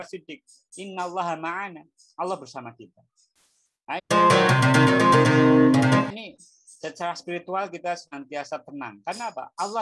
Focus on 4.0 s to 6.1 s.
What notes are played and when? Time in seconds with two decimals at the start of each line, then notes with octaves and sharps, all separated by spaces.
4.11 F3 G#3
4.30 D#3 F#3
4.49 C3
4.62 C3
4.74 C3 D#3
4.87 D#3 F#3
5.00 F3 G#3
5.12 C3 D#3
5.25 C3 D#3
5.74 C#3
5.82 C3
5.92 F3 G#3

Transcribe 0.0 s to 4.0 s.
Siddiq, Inna Allah ma'ana. Allah bersama kita. Nah